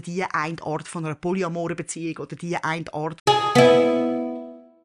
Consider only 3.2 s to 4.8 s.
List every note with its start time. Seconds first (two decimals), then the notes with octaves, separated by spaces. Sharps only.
3.27 G#4
3.55 B3 E4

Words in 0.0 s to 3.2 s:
die eine Art von einer polyamoren Beziehung oder die eine Art